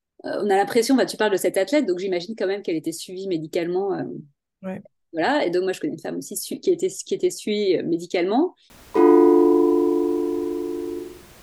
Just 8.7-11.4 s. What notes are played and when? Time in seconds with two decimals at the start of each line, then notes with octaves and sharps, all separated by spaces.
8.94 D4 F4 F#4 A4 B5